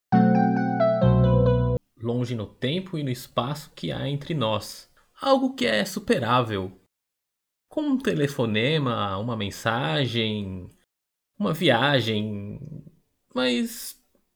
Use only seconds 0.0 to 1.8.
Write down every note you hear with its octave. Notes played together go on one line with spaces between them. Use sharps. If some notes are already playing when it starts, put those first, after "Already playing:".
B2 F#3 A3 C4 F#5
G5
F#5
E5
C2 B2 F#3 C5
B4
B4